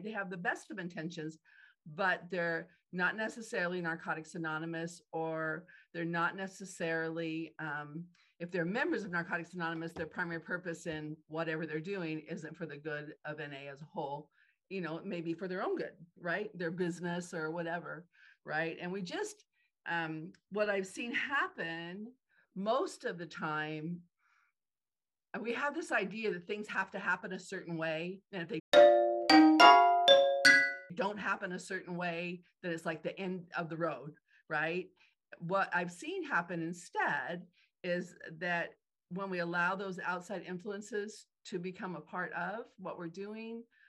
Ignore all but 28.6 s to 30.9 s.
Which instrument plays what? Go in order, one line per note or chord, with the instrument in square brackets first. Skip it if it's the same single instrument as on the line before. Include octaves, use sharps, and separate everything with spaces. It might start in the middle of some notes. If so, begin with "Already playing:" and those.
[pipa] F3 [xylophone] D5
[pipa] D#4 [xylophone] G5
[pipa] F#4 G#4 F5 [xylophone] B5
[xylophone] C#5
F#6 G#6 B6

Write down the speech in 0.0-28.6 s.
They have the best of intentions, but they're not necessarily Narcotics Anonymous, or they're not necessarily, um, if they're members of Narcotics Anonymous, their primary purpose in whatever they're doing isn't for the good of NA as a whole. You know, maybe for their own good, right? Their business or whatever, right? And we just, um, what I've seen happen most of the time we have this idea that things have to happen a certain way and if they